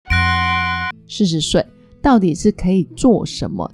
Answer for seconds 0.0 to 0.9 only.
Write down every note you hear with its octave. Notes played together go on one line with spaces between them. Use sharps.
F2 F#5 C6 F#6 A#6 D7